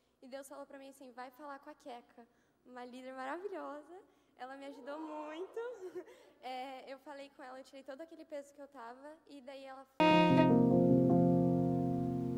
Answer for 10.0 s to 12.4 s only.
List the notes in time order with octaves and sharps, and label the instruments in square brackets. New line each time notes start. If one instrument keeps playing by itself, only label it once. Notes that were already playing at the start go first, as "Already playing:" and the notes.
Already playing: [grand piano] F3 [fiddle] D#4
[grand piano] F3
C3
A#3
F3
C3
F3